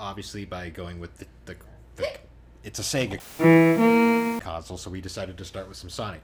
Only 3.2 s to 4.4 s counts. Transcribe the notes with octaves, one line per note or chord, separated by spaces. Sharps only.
E3
A#3